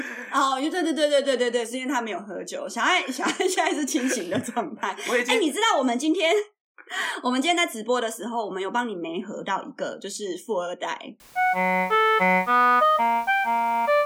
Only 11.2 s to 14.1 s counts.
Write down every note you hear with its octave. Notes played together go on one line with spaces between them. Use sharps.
F#5
F#3
A4
F#3
B3
D#5
A#3
G5
A#3
D5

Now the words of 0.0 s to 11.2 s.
哦。对对对对对对对，是因为他没有喝酒。小爱小爱现在是清醒的状态。哎、欸，你知道我们今天我们今天在直播的时候，我们有帮你媒合到一个就是富二代，